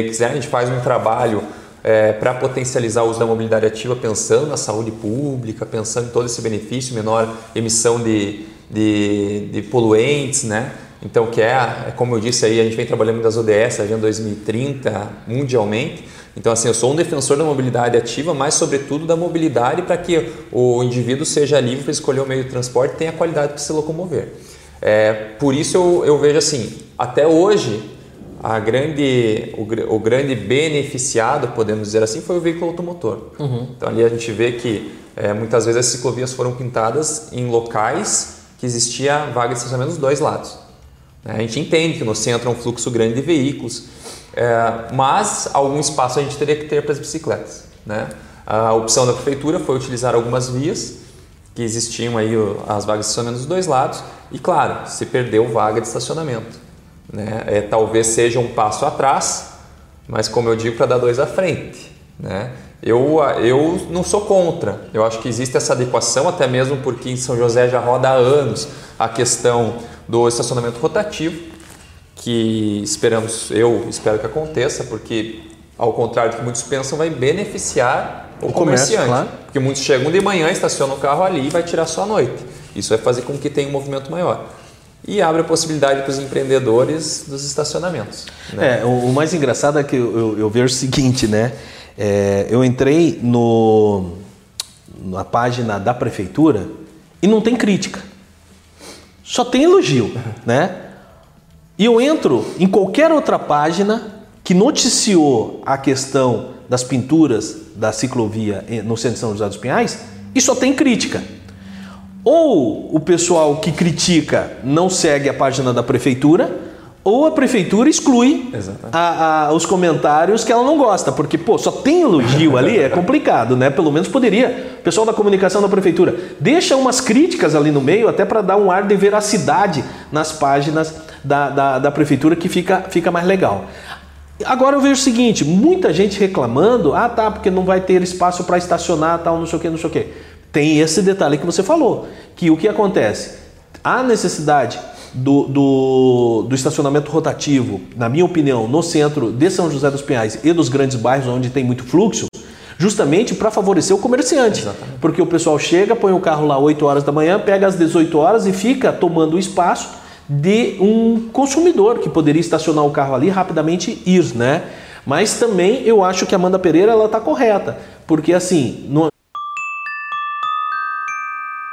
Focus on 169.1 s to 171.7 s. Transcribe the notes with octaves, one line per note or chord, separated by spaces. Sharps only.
D6
E7
A6
D6
D#6
G6
D7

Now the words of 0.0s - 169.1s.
que quiser. A gente faz um trabalho é, para potencializar o uso da mobilidade ativa, pensando na saúde pública, pensando em todo esse benefício, menor emissão de, de, de poluentes, né? Então, que é, é, como eu disse aí, a gente vem trabalhando das ODS, Agenda 2030, mundialmente. Então, assim, eu sou um defensor da mobilidade ativa, mas, sobretudo, da mobilidade para que o indivíduo seja livre para escolher o meio de transporte e tenha qualidade para se locomover. É, por isso, eu, eu vejo assim, até hoje, a grande, o, o, grande beneficiado, podemos dizer assim, foi o veículo automotor. Uhum. Então ali a gente vê que é, muitas vezes as ciclovias foram pintadas em locais que existia vaga de estacionamento dos dois lados. É, a gente entende que no centro é um fluxo grande de veículos, é, mas algum espaço a gente teria que ter para as bicicletas. Né? A opção da prefeitura foi utilizar algumas vias que existiam aí as vagas de estacionamento dos dois lados e claro, se perdeu vaga de estacionamento. Né? É, talvez seja um passo atrás, mas como eu digo, para dar dois à frente. Né? Eu, eu não sou contra, eu acho que existe essa adequação, até mesmo porque em São José já roda há anos a questão do estacionamento rotativo, que esperamos, eu espero que aconteça, porque ao contrário do que muitos pensam, vai beneficiar o, o comerciante. Comércio, claro. Porque muitos chegam de manhã, estacionam o carro ali e vai tirar só à noite. Isso vai fazer com que tenha um movimento maior e abre a possibilidade para os empreendedores dos estacionamentos. Né? É, o, o, mais engraçado é que eu, eu, eu vejo o seguinte, né? É, eu entrei no, na página da prefeitura e não tem crítica, só tem elogio, né? E eu entro em qualquer outra página que noticiou a questão das pinturas da ciclovia no centro de São José dos Pinhais e só tem crítica. Ou o pessoal que critica não segue a página da prefeitura, ou a prefeitura exclui a, a, os comentários que ela não gosta, porque pô, só tem elogio ali, é complicado, né? Pelo menos poderia. O pessoal da comunicação da prefeitura deixa umas críticas ali no meio, até para dar um ar de veracidade nas páginas da, da, da prefeitura que fica, fica mais legal. Agora eu vejo o seguinte: muita gente reclamando, ah tá, porque não vai ter espaço para estacionar, tal, não sei o que, não sei o que tem esse detalhe que você falou, que o que acontece? A necessidade do, do, do, estacionamento rotativo, na minha opinião, no centro de São José dos Pinhais e dos grandes bairros onde tem muito fluxo, justamente para favorecer o comerciante. Exatamente. Porque o pessoal chega, põe o carro lá 8 horas da manhã, pega às 18 horas e fica tomando o espaço de um consumidor que poderia estacionar o carro ali e rapidamente ir, né? Mas também eu acho que a Amanda Pereira ela está correta. Porque assim, não,